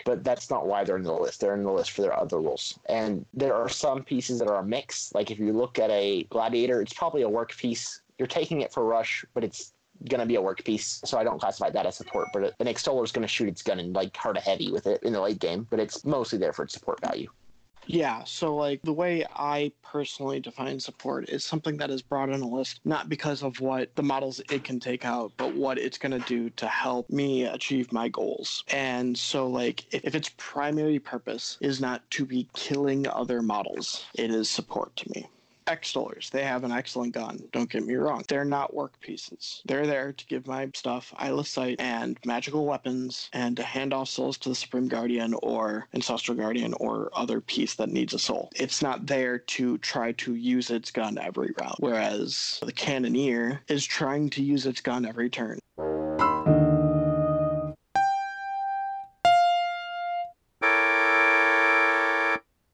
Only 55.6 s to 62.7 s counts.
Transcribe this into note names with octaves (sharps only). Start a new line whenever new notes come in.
D#2
B5 C6 E6
D#2 D3 D#5
G5
F5
E4 A4 A#4 C#5 G5 D6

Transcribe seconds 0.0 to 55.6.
But that's not why they're in the list. They're in the list for their other roles. And there are some pieces that are a mix. Like if you look at a gladiator, it's probably a work piece. You're taking it for rush, but it's going to be a work piece, so I don't classify that as support. But an extoller is going to shoot its gun and like hard a heavy with it in the late game, but it's mostly there for its support value. Yeah, so like the way I personally define support is something that is brought in a list not because of what the models it can take out, but what it's going to do to help me achieve my goals. And so like if, if its primary purpose is not to be killing other models, it is support to me. Extollers, they have an excellent gun. Don't get me wrong. They're not work pieces. They're there to give my stuff eyeless sight and magical weapons and to hand off souls to the Supreme Guardian or Ancestral Guardian or other piece that needs a soul. It's not there to try to use its gun every round. Whereas the Cannoneer is trying to use its gun every turn.